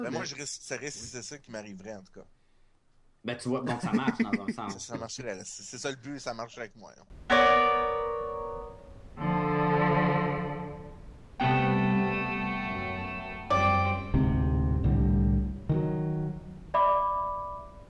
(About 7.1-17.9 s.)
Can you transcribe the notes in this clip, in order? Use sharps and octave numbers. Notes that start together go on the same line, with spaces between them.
B3 A#4 C#5 D5
D3 F3
C3 G3 A3 B3 G5
F#2 F#3
F#2 F3 G3 C4 D5 G5
D1 D2 G#2 C3
C2 A2 D3 G3
D#3 E3 F#3
D5 E5 B5 D6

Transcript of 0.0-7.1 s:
Ben moi, je risque, ça risque, c'est ça qui m'arriverait en tout cas. Ben, tu vois, donc ça marche dans un sens. ça, marcherait, c'est ça le but, ça marcherait avec moi.